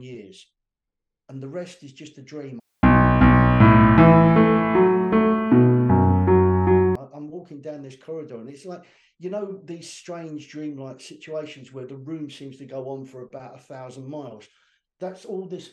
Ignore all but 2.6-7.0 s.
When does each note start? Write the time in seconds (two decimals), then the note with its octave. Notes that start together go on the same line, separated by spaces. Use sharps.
2.83 B1
3.21 B1
3.60 A2
3.98 E3
4.36 A3
4.75 F#3
5.12 A3
5.52 B2
5.89 F#2
6.27 F#3
6.67 F#3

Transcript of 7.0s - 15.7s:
I, am walking down this corridor, and it's like you know these strange dreamlike situations where the room seems to go on for about a thousand miles. That's all this.